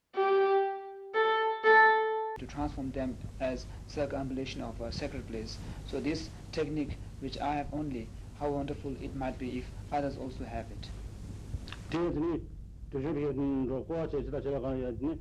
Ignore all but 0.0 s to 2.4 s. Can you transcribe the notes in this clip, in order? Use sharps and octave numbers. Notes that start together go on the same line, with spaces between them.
G4
A4
A4